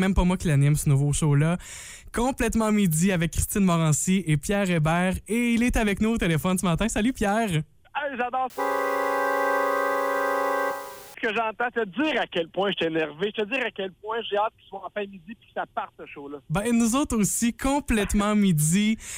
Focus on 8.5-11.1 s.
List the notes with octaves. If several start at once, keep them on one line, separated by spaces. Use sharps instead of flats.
C#4 G4 G#4 B4 C5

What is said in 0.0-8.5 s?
même pas moi qui l'anime ce nouveau show-là. Complètement midi avec Christine Morancy et Pierre Hébert. Et il est avec nous au téléphone ce matin. Salut Pierre! Ah, J'adore